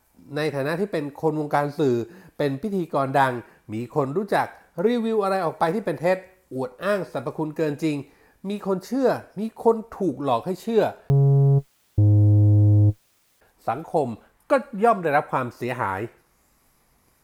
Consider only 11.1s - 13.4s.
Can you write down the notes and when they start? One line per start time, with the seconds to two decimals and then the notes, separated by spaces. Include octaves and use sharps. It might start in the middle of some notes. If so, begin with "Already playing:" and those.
Already playing: C#3
11.98 G#2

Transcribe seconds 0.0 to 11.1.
ในฐานะที่เป็นคนวงการสื่อเป็นพิธีกรดังมีคนรู้จักรีวิวอะไรออกไปที่เป็นเท็จอวดอ้างสรรพคุณเกินจริงมีคนเชื่อมีคนถูกหลอกให้เชื่อ